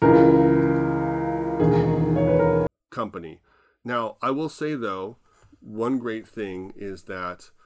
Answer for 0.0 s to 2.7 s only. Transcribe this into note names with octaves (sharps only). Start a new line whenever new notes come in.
C#2 C#3 E3 A#4
E1 D#2 D#3 G#4
C#5
B4
A#4